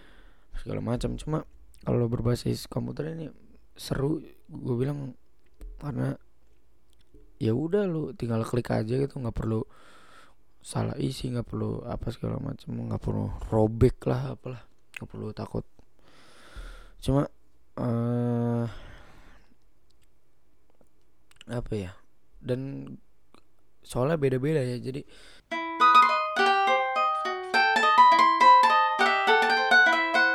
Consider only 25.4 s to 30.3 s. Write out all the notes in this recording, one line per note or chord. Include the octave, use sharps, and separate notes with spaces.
E4
B4 D#6
D#6
C6
D#5
G4 F#5
G5
C5
D#5
F#4
A4 G5
A5
D#5
B5
E4
C6
C5 B5
A5
D#5
G4 F#5
E5
A4 F#5
A5
G5
C5
F#5
E4
E5
C5 F#5